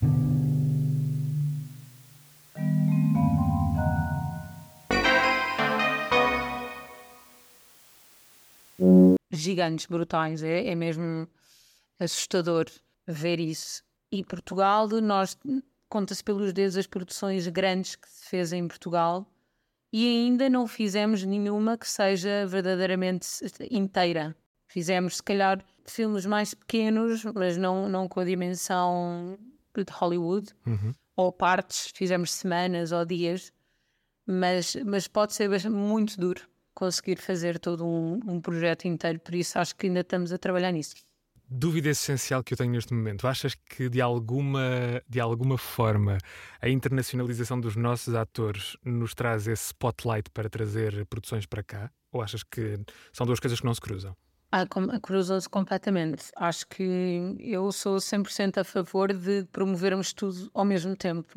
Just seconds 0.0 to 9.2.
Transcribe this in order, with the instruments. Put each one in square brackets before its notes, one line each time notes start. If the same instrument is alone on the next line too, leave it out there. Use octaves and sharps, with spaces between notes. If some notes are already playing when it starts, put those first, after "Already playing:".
[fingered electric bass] B2 D3
[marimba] D#3 G3 B3
A3 C4
E2 G2 D3 A#3 F5 B5
G5 C6
C#3 E3 D#5 F#5 A#5 F#6
[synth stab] G1 F#4 B6 D7
E4 C5 G5 A#5
C6 D#7
D3 A3 C4
D#5
C#2 B3 D#5 C#6 D#6
[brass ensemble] F#2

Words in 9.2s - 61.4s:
gigantes, brutais. É, é mesmo assustador ver isso. E Portugal, nós conta-se pelos dedos as produções grandes que se fez em Portugal e ainda não fizemos nenhuma que seja verdadeiramente inteira. Fizemos, se calhar, filmes mais pequenos, mas não, não com a dimensão de Hollywood, uhum. ou partes, fizemos semanas ou dias, mas, mas pode ser muito duro conseguir fazer todo um, um projeto inteiro, por isso acho que ainda estamos a trabalhar nisso. Dúvida essencial que eu tenho neste momento. Achas que de alguma, de alguma forma a internacionalização dos nossos atores nos traz esse spotlight para trazer produções para cá? Ou achas que são duas coisas que não se cruzam? Ah, cruzam-se completamente. Acho que eu sou 100% a favor de promovermos tudo ao mesmo tempo.